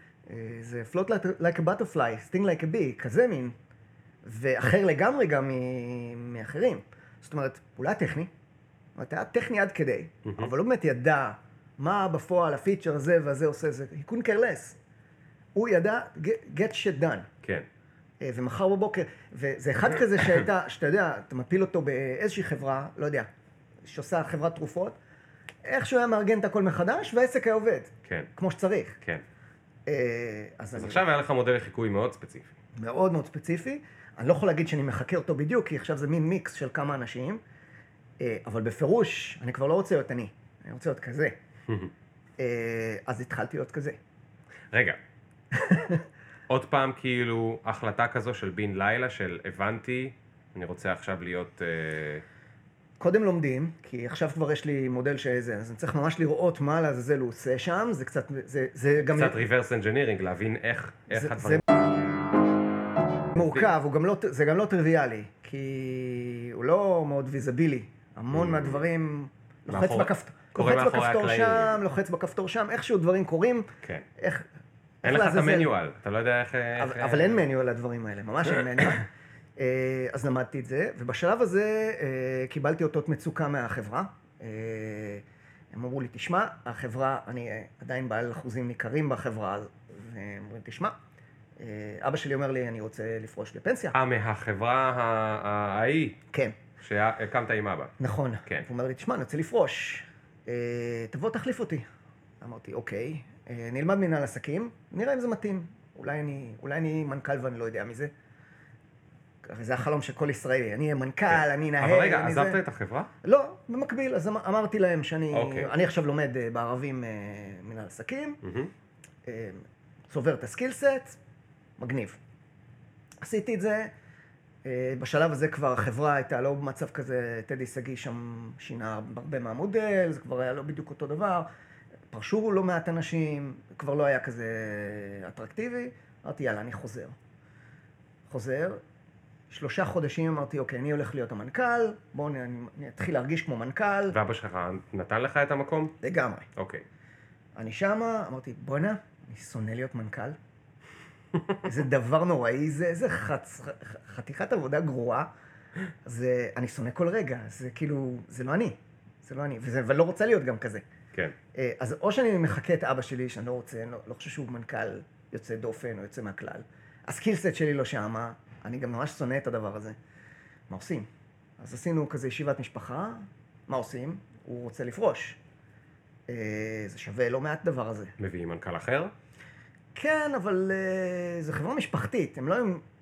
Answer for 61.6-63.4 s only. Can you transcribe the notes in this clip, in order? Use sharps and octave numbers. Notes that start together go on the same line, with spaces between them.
G#1 G2 D3 E5
G#1 G#2 D#3 G#3 C4
E1 D2 D3 E5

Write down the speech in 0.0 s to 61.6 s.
אה, זה float like, like a butterfly, sting like a bee, כזה מין, ואחר לגמרי גם מאחרים. זאת אומרת, הוא לא היה טכני, אומרת, היה טכני עד כדי, אבל הוא באמת ידע מה בפועל הפיצ'ר הזה והזה עושה, זה he couldn't care less. הוא ידע get- get shit done. כן, אה, ומחר בבוקר, וזה אחד כזה שהייתה, שאתה יודע, אתה מפיל אותו באיזושהי חברה, לא יודע, שעושה חברת תרופות, איכשהו היה מארגן את הכל מחדש, והעסק היה עובד, כן, כמו שצריך. כן. אה, אז אז אני עכשיו היה לך מודל לחיקוי מאוד ספציפי. מאוד מאוד ספציפי, אני לא יכול להגיד שאני מחקה אותו בדיוק, כי עכשיו זה מין מיקס של כמה אנשים, אה, אבל בפירוש, אני כבר לא רוצה להיות אני, אני רוצה להיות כזה. אה, אז התחלתי להיות כזה. רגע, עוד פעם כאילו החלטה כזו של בן לילה, של הבנתי, אני רוצה עכשיו להיות... אה, קודם לומדים, כי עכשיו כבר יש לי מודל שזה, אז אני צריך ממש לראות מה לעזאזל הוא עושה שם, זה קצת, זה, זה גם... קצת reverse engineering, להבין איך, איך זה, הדברים זה עובדים.